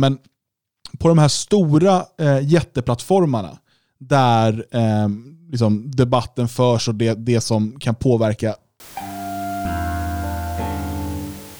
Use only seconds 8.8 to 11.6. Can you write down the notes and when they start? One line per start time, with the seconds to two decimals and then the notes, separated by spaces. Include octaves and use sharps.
8.97 G2 F5 G5
9.65 E2
10.23 D4
10.58 G2 D3 B3 C#4 A4